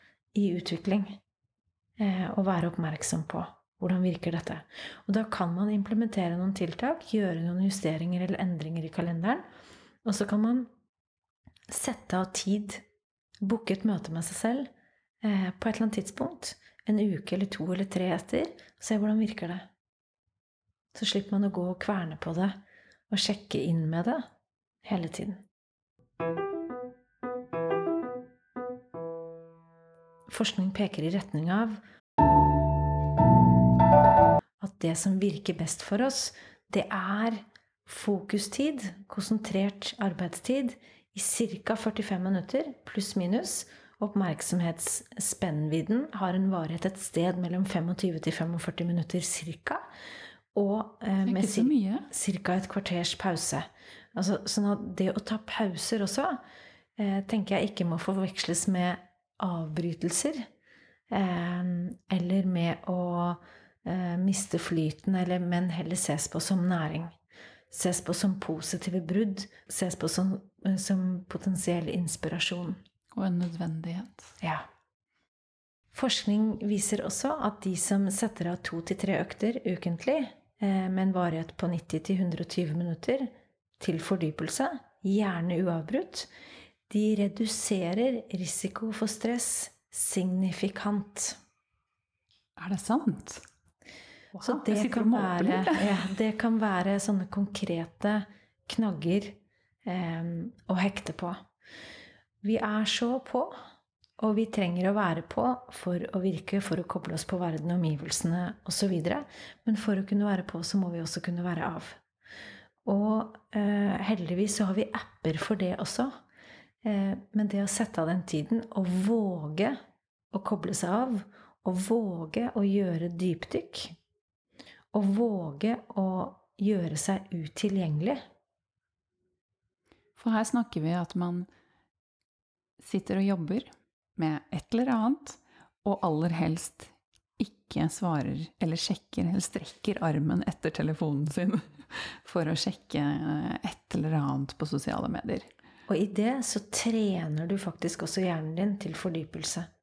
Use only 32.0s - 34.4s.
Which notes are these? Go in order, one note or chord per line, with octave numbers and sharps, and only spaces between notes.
D2 D3 E5 A5
B1 A2 E3 E5 A5
E5 A5
D5 F#5
E5 A5
A2 E3 D5 F#5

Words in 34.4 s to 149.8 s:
at det som virker best for oss, det er fokustid, konsentrert arbeidstid, i ca. 45 minutter, pluss-minus. Oppmerksomhetsspennvidden har en varighet et sted mellom 25 til 45 minutter ca. Og eh, med ca. et kvarters pause. Altså, sånn at det å ta pauser også eh, tenker jeg ikke må forveksles med avbrytelser. Eh, eller med å eh, miste flyten, eller, men heller ses på som næring. Ses på som positive brudd. Ses på som, eh, som potensiell inspirasjon. Og en nødvendighet. Ja. Forskning viser også at de som setter av to til tre økter ukentlig, eh, med en varighet på 90-120 minutter, til fordypelse, gjerne uavbrutt, de reduserer risiko for stress signifikant. Er det sant? Wow, Så det kan, være, ja, det kan være sånne konkrete knagger eh, å hekte på. Vi er så på, og vi trenger å være på for å virke, for å koble oss på verden, omgivelsene osv. Men for å kunne være på, så må vi også kunne være av. Og eh, heldigvis så har vi apper for det også. Eh, men det å sette av den tiden og våge å koble seg av, og våge å gjøre dypdykk, og våge å gjøre seg utilgjengelig For her snakker vi at man sitter og jobber med et eller annet, og aller helst ikke svarer eller sjekker eller strekker armen etter telefonen sin for å sjekke et eller annet på sosiale medier. Og i det så trener du faktisk også hjernen din til fordypelse,